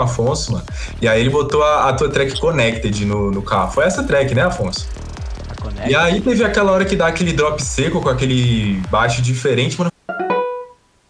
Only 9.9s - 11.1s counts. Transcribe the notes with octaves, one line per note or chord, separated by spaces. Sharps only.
F5
F#4
B4